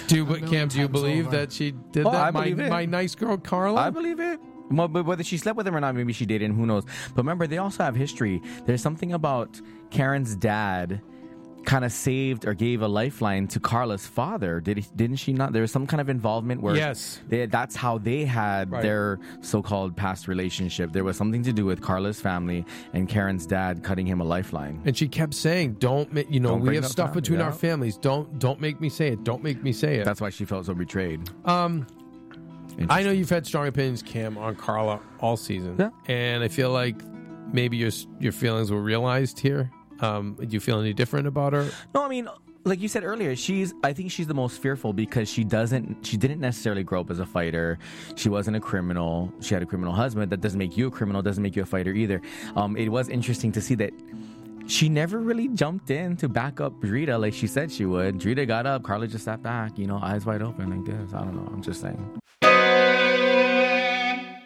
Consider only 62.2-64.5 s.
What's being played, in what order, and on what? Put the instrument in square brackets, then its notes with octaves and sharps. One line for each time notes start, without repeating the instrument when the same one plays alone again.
[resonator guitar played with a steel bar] F#3 D#5 [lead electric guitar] B3 [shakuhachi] C5